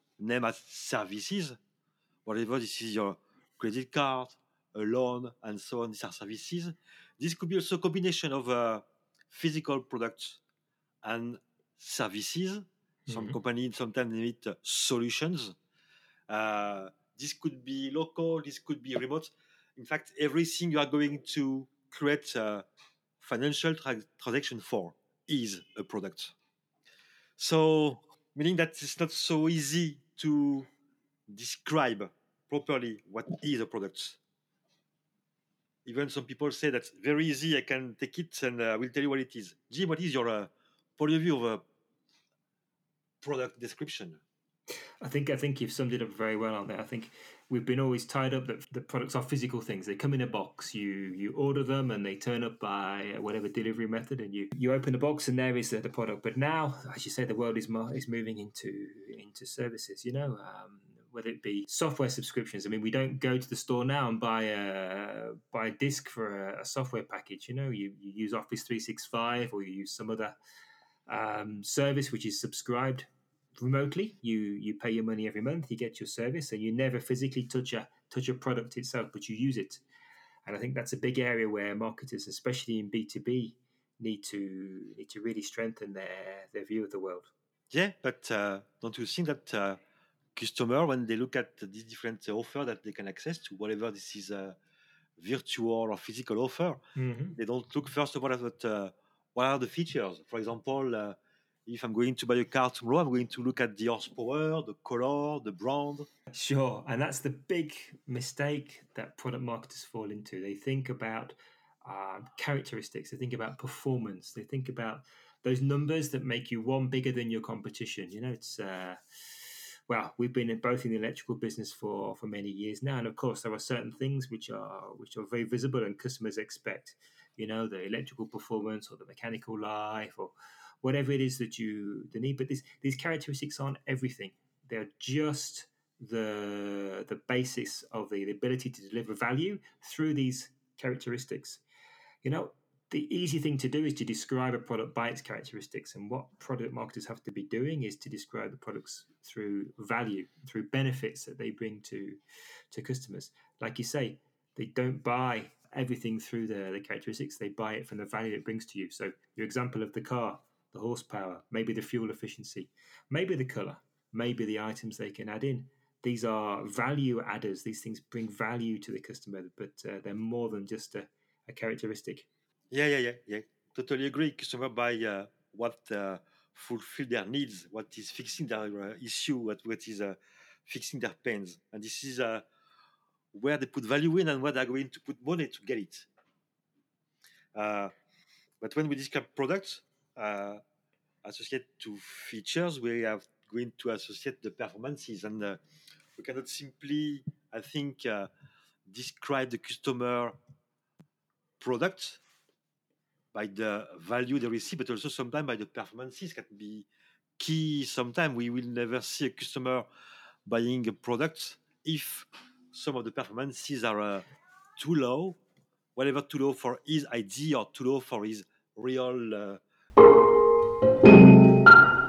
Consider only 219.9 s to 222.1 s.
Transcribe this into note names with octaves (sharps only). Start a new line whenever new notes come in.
G#4 A#4 C6
C5
C3 F#3 G#3 A4 D#7
F6